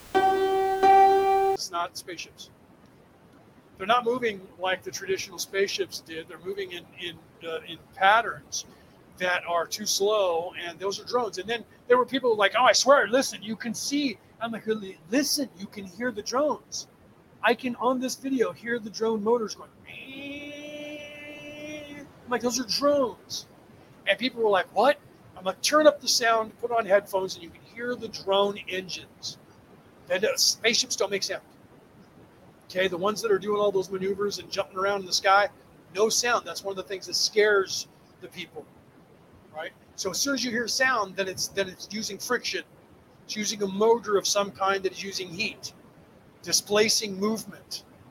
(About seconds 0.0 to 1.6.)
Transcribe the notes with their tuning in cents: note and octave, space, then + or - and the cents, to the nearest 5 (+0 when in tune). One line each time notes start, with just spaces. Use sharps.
G4 -35
G4 -15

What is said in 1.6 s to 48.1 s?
It's not spaceships. They're not moving like the traditional spaceships did. They're moving in in uh, in patterns that are too slow, and those are drones. And then there were people like, "Oh, I swear, listen, you can see." I'm like, "Listen, you can hear the drones. I can on this video hear the drone motors going." I'm like, "Those are drones," and people were like, "What?" I'm like, "Turn up the sound, put on headphones, and you can hear the drone engines." Then spaceships don't make sound. Okay, the ones that are doing all those maneuvers and jumping around in the sky, no sound. That's one of the things that scares the people right? So as soon as you hear sound, then it's then it's using friction. It's using a motor of some kind that is using heat, displacing movement